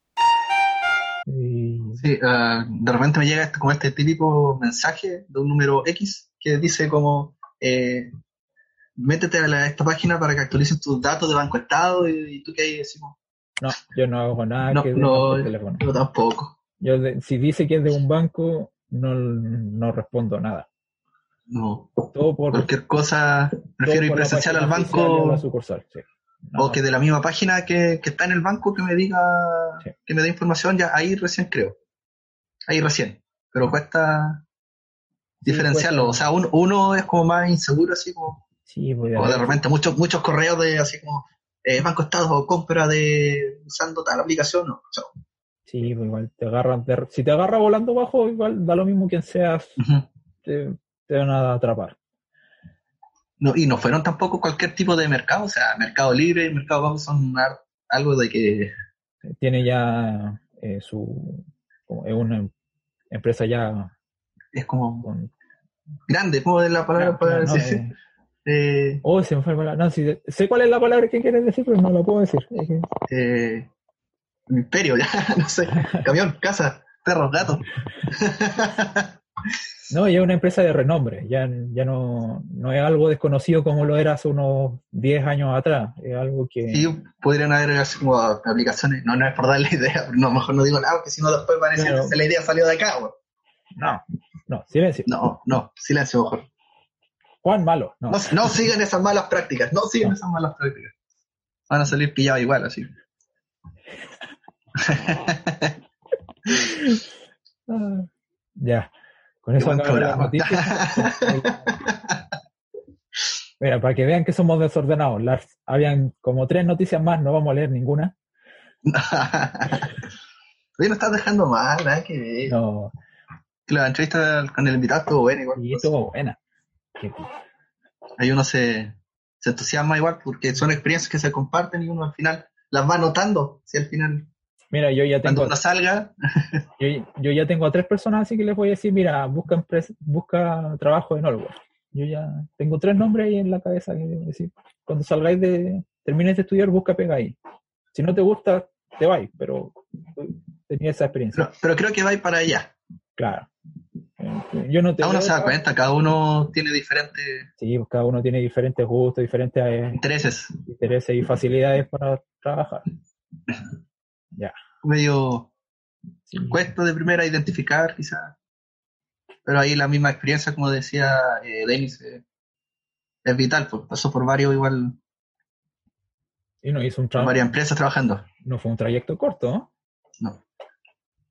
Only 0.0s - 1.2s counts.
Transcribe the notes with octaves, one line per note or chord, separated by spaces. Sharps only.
A#5
G5
F5